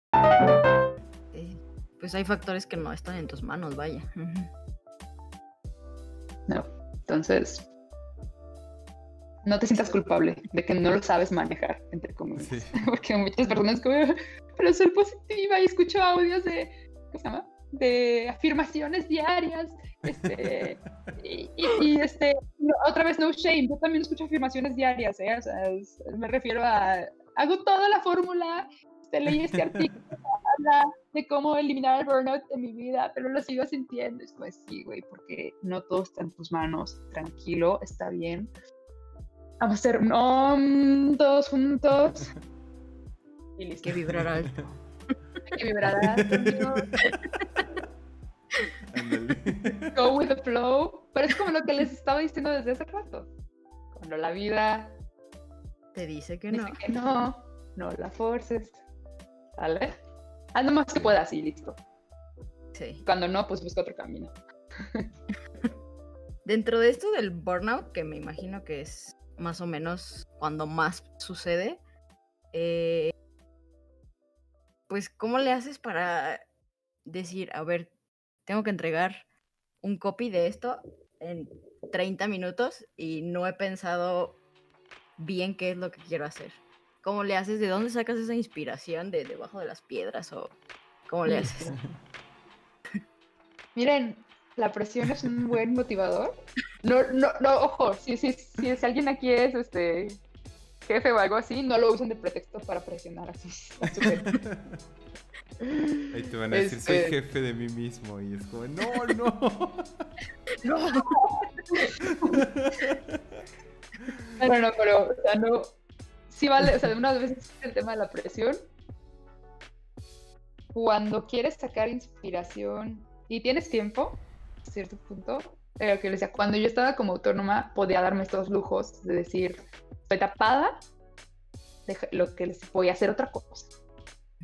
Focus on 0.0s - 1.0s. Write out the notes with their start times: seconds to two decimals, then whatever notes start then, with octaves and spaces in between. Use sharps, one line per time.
0.13 C2 A5
0.24 D#5
0.31 F#5
0.39 C3 F#3 A3
0.47 D5
0.64 C2 C5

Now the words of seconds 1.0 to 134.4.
Sí pues hay factores que no están en tus manos, vaya. No, entonces no te sientas culpable de que no lo sabes manejar, entre comillas. Porque muchas personas como, pero soy positiva y escucho audios de, ¿qué se llama? De afirmaciones diarias. Este, y, este, otra vez no shame, yo también escucho afirmaciones diarias, ¿eh? O sea, me refiero a, hago toda la fórmula, te leí este artículo, de cómo eliminar el burnout de mi vida, pero lo sigo sintiendo. Es como, sí, güey, porque no todo está en tus manos. Tranquilo, está bien. Vamos a hacer un om, todos juntos. Y listo. Que vibrar alto. que vibrar alto. Go with the flow. Pero es como lo que les estaba diciendo desde hace rato. Cuando la vida te dice que no. Dice que no, no la forces. ¿Vale? Haz lo más que puedas y listo. Sí. Cuando no, pues busca otro camino. Dentro de esto del burnout, que me imagino que es más o menos cuando más sucede, eh, pues ¿cómo le haces para decir, a ver, tengo que entregar un copy de esto en 30 minutos y no he pensado bien qué es lo que quiero hacer? ¿Cómo le haces? ¿De dónde sacas esa inspiración? ¿De debajo de las piedras o cómo le haces? Miren, la presión es un buen motivador. No, no, no, ojo, si, si, si, si alguien aquí es este jefe o algo así, no lo usen de pretexto para presionar a sus, Ahí te van a decir, soy este jefe de mí mismo. Y es como, no, no. no. bueno, pero, o sea, no, sí vale, o sea, de una vez el tema de la presión. Cuando quieres sacar inspiración y tienes tiempo, cierto punto, pero que les decía, cuando yo estaba como autónoma, podía darme estos lujos de decir, estoy tapada, de lo que les voy a hacer otra cosa.